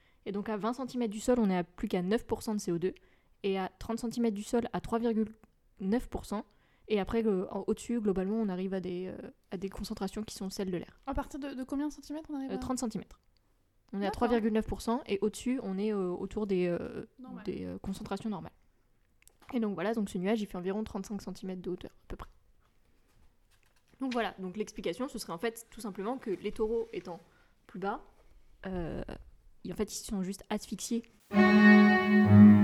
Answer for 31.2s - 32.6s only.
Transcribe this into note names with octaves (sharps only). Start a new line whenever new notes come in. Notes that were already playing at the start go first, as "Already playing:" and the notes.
G#3 F#4
G#2